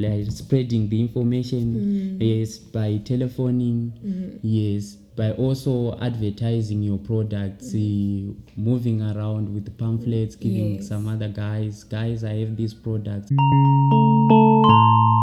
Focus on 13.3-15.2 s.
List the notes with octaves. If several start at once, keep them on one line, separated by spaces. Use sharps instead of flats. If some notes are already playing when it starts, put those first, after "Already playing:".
Already playing: C#3
A#5
C#3
A#5
A3 A#5
A3 A5
C6
A2 A#5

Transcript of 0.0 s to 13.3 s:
like spreading the information. Yes by telephoning. Yes by also advertising your products uh, moving around with pamphlets giving Yes. some other guys guys i have these products.